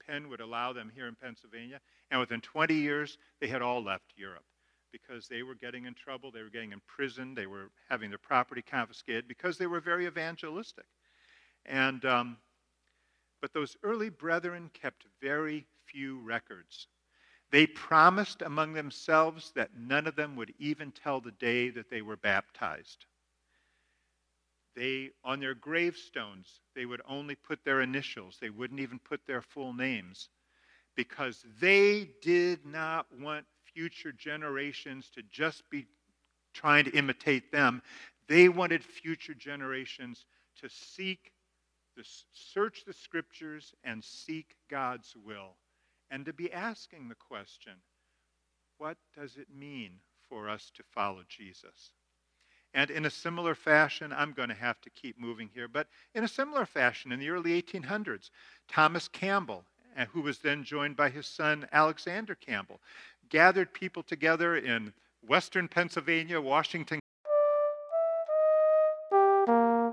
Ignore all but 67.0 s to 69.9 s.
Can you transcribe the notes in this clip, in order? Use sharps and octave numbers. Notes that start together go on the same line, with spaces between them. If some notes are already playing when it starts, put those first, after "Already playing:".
D5
E5
D#5
G4
A#3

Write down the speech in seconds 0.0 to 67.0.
penn would allow them here in pennsylvania and within 20 years they had all left europe because they were getting in trouble, they were getting imprisoned, they were having their property confiscated because they were very evangelistic. And um, but those early brethren kept very few records. They promised among themselves that none of them would even tell the day that they were baptized. They, on their gravestones, they would only put their initials. They wouldn't even put their full names because they did not want future generations to just be trying to imitate them. They wanted future generations to seek, the, search the scriptures and seek God's will, and to be asking the question what does it mean for us to follow Jesus? And in a similar fashion, I'm going to have to keep moving here, but in a similar fashion, in the early 1800s, Thomas Campbell, who was then joined by his son Alexander Campbell, gathered people together in western Pennsylvania, Washington